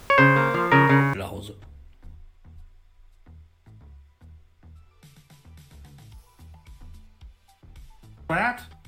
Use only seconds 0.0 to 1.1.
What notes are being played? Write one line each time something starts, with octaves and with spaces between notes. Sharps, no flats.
C#5
C#3 C5
A#3
F3
C#3 A#4
C#3